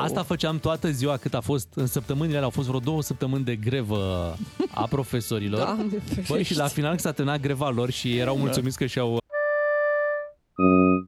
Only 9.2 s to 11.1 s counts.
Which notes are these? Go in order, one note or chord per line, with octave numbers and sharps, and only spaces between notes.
D5
F#2 D#6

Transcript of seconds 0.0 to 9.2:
Asta făceam toată ziua cât a fost, în săptămânile alea au fost vreo două săptămâni de grevă a profesorilor. Doamne Băi, și la final când s-a terminat greva lor și erau mulțumiți că și-au